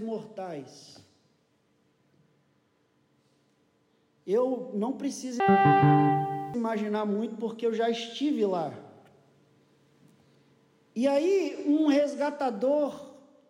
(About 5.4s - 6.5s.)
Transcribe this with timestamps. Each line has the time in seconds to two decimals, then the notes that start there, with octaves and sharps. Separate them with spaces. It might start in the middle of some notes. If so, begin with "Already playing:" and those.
Already playing: G4
5.48 G3
5.65 D3
5.82 D3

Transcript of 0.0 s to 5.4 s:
mortais. Eu não preciso